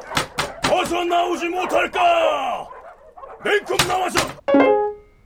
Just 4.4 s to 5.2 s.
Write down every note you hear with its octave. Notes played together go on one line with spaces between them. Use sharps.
C#5
C#4
C5
G#4